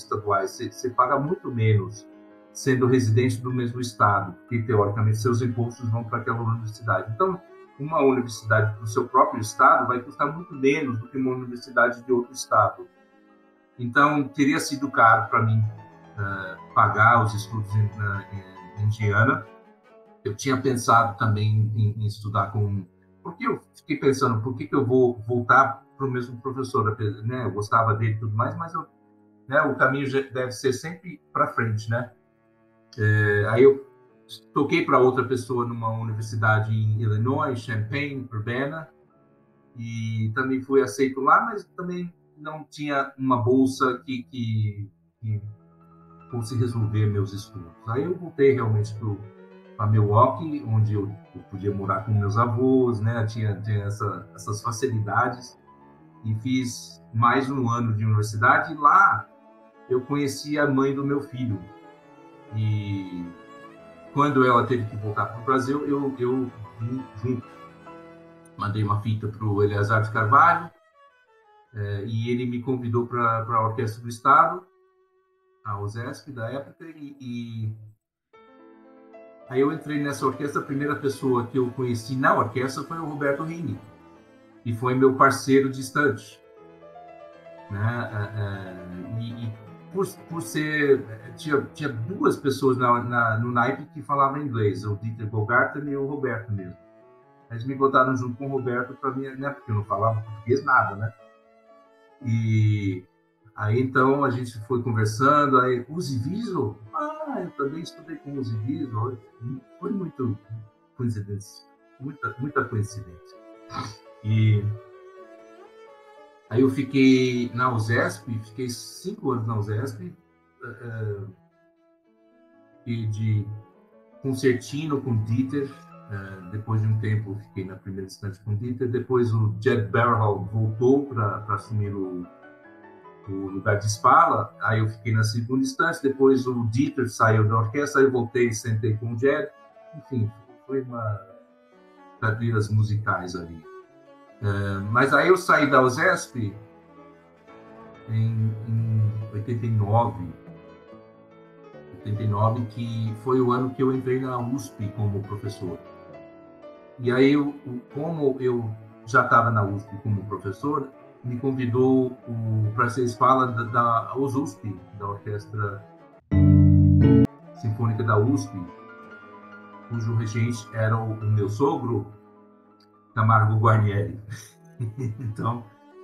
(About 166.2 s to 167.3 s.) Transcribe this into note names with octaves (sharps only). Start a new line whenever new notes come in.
F#2 D3 G3 D4
B2 A3 C#4 E4 A4